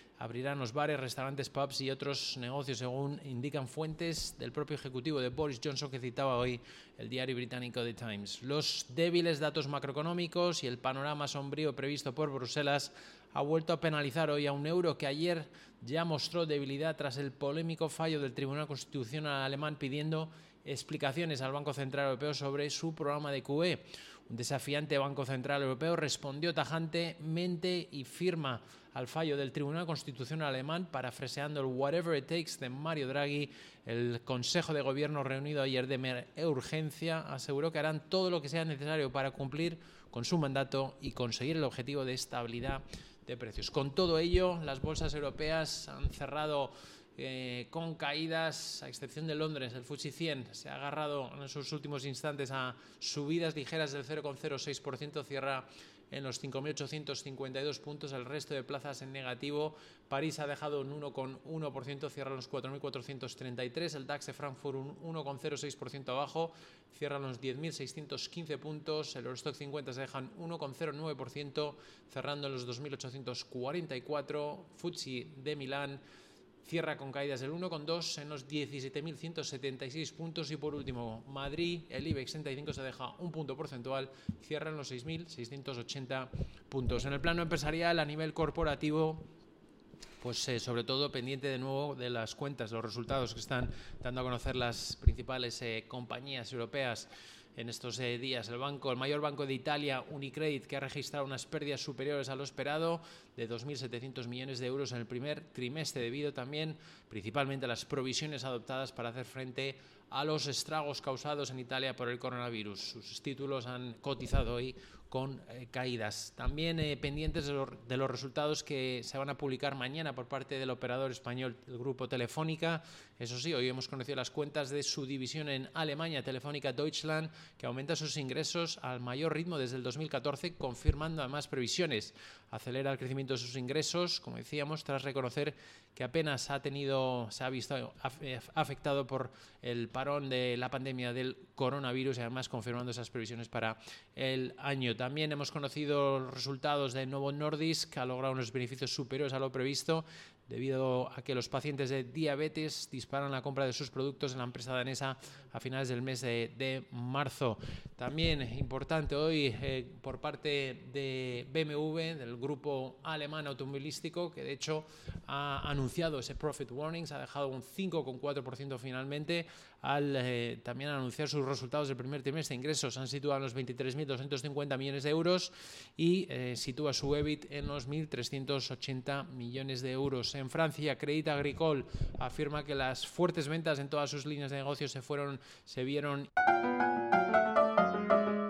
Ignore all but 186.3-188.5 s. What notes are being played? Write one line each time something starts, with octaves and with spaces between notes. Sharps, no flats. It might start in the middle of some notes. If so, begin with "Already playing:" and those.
F#5
A#2 F5 G5
B3
A#2 F#5 G#5
A#2
F#3 F5 G5
A3
E5 F#5
A3
A3 D5 E5
F#2 D#5 F5
G#3
G#3 D5 E5
G#3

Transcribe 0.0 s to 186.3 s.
abrirán los bares, restaurantes, pubs y otros negocios, según indican fuentes del propio ejecutivo de Boris Johnson que citaba hoy el diario británico The Times. Los débiles datos macroeconómicos y el panorama sombrío previsto por Bruselas ha vuelto a penalizar hoy a un euro que ayer ya mostró debilidad tras el polémico fallo del Tribunal Constitucional alemán pidiendo explicaciones al Banco Central Europeo sobre su programa de QE. Un desafiante Banco Central Europeo respondió tajantemente y firma al fallo del Tribunal Constitucional alemán, parafraseando el Whatever It Takes de Mario Draghi. El Consejo de Gobierno reunido ayer de urgencia aseguró que harán todo lo que sea necesario para cumplir con su mandato y conseguir el objetivo de estabilidad de precios. Con todo ello, las bolsas europeas han cerrado eh, con caídas, a excepción de Londres, el FTSE 100 se ha agarrado en sus últimos instantes a subidas ligeras del 0,06%, cierra en los 5.852 puntos, el resto de plazas en negativo. París ha dejado un 1,1%, cierra en los 4.433, el DAX de Frankfurt un 1,06% abajo, cierra los 10.615 puntos, el Eurostock 50 se dejan 1,09%, cerrando en los 2.844, FTSE de Milán cierra con caídas del 1,2 en los 17.176 puntos y por último Madrid, el IBEX 35 se deja un punto porcentual, cierra en los 6.680 puntos. En el plano empresarial, a nivel corporativo, pues eh, sobre todo pendiente de nuevo de las cuentas, los resultados que están dando a conocer las principales eh, compañías europeas en estos eh, días. El banco, el mayor banco de Italia, Unicredit, que ha registrado unas pérdidas superiores a lo esperado de 2.700 millones de euros en el primer trimestre, debido también principalmente a las provisiones adoptadas para hacer frente a los estragos causados en Italia por el coronavirus. Sus títulos han cotizado hoy con eh, caídas. También eh, pendientes de, de, los resultados que se van a publicar mañana por parte del operador español, el grupo Telefónica. Eso sí, hoy hemos conocido las cuentas de su división en Alemania, Telefónica Deutschland, que aumenta sus ingresos al mayor ritmo desde el 2014, confirmando además previsiones. Acelera el crecimiento de sus ingresos, como decíamos, tras reconocer que apenas ha tenido, se ha visto eh, afectado por el de la pandemia del coronavirus y además confirmando esas previsiones para el año. También hemos conocido resultados de Novo Nordisk, que ha logrado unos beneficios superiores a lo previsto debido a que los pacientes de diabetes disparan la compra de sus productos en la empresa danesa a finales del mes de, marzo. También importante hoy eh, por parte de BMW, del grupo alemán automovilístico, que de hecho ha anunciado ese profit warnings, ha dejado un 5,4% finalmente, al eh, también anunciar sus resultados del primer trimestre. Ingresos han situado en los 23.250 millones de euros y eh, sitúa su EBIT en los 1.380 millones de euros en Francia, Crédit Agricole afirma que las fuertes ventas en todas sus líneas de negocio se, fueron, se vieron